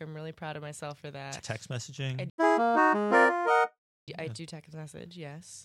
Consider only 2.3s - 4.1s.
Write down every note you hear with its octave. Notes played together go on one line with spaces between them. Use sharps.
E4 G#4
A#3
D#4 F#4
G#3
C4 F4 A#4 D5
F4
A#4 D#5 F#5